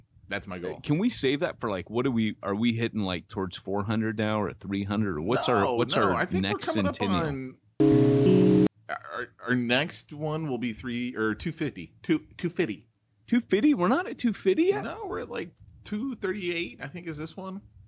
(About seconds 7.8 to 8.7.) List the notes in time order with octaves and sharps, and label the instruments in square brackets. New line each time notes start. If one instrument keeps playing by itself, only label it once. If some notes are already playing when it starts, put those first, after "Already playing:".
Already playing: [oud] C#3 [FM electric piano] D#4
[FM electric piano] B2
F#3